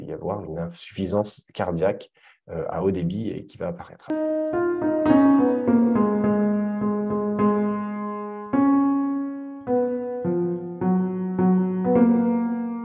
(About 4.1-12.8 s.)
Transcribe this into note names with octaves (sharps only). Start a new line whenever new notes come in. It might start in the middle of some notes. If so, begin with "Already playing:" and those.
Already playing: D#4
F4
D#4
D#4
C#4
B3
A#3
G#3
G#3
G#3
G#3
G#3
C#4
B3
F3
F#3
F#3
B3
A#3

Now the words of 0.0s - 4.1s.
y avoir une insuffisance cardiaque euh, à haut débit et qui va apparaître.